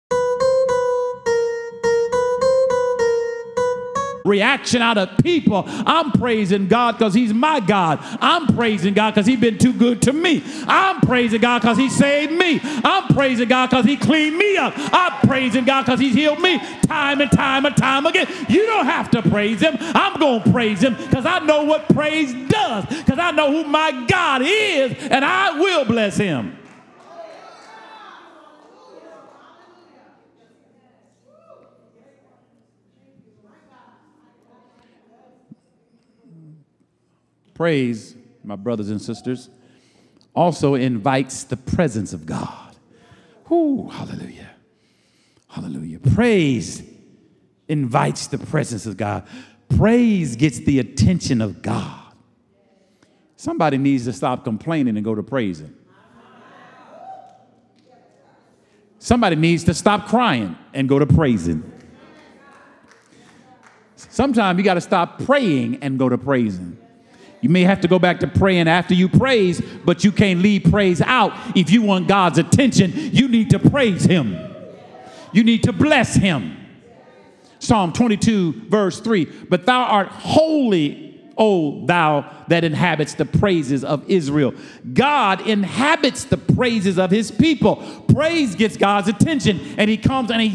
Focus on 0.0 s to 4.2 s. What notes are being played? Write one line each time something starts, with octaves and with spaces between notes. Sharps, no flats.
B4
C5
B4
A#4
A#4
B4
C5
B4
A#4
B4
C#5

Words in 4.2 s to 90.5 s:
reaction out of people. I'm praising God because he's my God. I'm praising God because he's been too good to me. I'm praising God because he saved me. I'm praising God because he cleaned me up. I'm praising God because he's healed me time and time and time again. You don't have to praise him. I'm going to praise him because I know what praise does, because I know who my God is, and I will bless him. Praise, my brothers and sisters, also invites the presence of God. Whoo, hallelujah. Hallelujah. Praise invites the presence of God. Praise gets the attention of God. Somebody needs to stop complaining and go to praising. Somebody needs to stop crying and go to praising. Sometimes you got to stop praying and go to praising. You may have to go back to praying after you praise, but you can't leave praise out. If you want God's attention, you need to praise Him. You need to bless Him. Psalm 22, verse 3 But thou art holy, O thou that inhabits the praises of Israel. God inhabits the praises of his people. Praise gets God's attention, and he comes and he